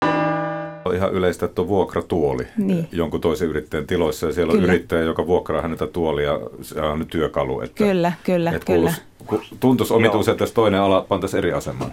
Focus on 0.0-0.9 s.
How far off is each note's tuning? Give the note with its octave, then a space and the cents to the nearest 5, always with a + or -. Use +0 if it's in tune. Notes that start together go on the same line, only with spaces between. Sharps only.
E3 -40 D4 +25 B5 +0